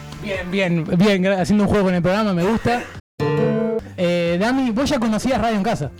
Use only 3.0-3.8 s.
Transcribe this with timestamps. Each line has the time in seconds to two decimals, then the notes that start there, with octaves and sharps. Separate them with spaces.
3.20 D3 A#4
3.37 A3 B4
3.55 A#4